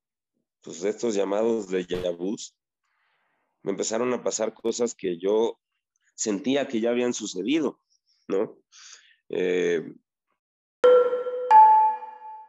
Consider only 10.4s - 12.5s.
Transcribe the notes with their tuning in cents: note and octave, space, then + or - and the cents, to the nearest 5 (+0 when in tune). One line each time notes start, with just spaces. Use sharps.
B4 +15
A5 -20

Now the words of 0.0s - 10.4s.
pues, estos llamados de yabús. Me empezaron a pasar cosas que yo sentía que ya habían sucedido, ¿no? Eh,